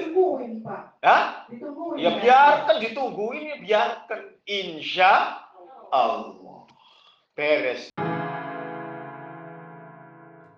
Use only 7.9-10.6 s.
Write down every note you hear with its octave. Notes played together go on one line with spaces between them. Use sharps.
D2 C#3 E3 G#4 D6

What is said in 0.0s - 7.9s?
ditungguin Pak, Hah? ditungguin. Ya biarkan ditungguin, ya biarkan. Insya Allah. Beres